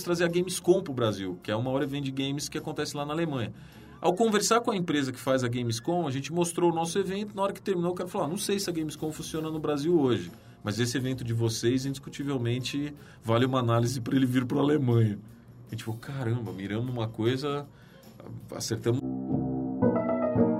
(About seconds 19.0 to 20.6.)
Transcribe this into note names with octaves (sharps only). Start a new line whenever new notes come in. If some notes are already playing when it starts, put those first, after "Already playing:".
Already playing: C2 C3
C2 C3 D#3
B2 F#3 A#3 D#4 B4
E5
E5
D#5
B2 F#3 A#3 D#4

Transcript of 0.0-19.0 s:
trazer a Gamescom para o Brasil, que é uma hora evento de games que acontece lá na Alemanha. Ao conversar com a empresa que faz a Gamescom, a gente mostrou o nosso evento. Na hora que terminou, o cara falou: ah, não sei se a Gamescom funciona no Brasil hoje, mas esse evento de vocês, indiscutivelmente, vale uma análise para ele vir para a Alemanha. A gente falou: caramba, miramos uma coisa acertamos